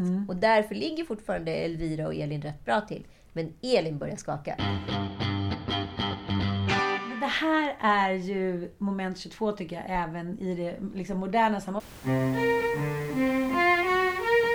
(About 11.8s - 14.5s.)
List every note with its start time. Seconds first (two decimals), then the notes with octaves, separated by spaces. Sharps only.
12.04 C3
12.34 A#4
12.75 D3
13.17 C4
13.51 F4
13.87 F#4
14.23 A#4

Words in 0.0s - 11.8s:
Mm. Och därför ligger fortfarande Elvira och Elin rätt bra till. Men Elin börjar skaka. Det här är ju moment 22 tycker jag, även i det liksom, moderna samhället.